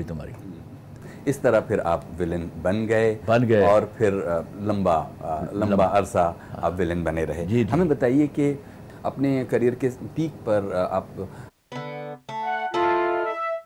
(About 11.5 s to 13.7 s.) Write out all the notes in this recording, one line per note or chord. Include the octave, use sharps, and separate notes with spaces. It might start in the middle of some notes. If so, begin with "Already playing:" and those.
D3 B3
A3
F#5
E4 F4 A4 D#5
E5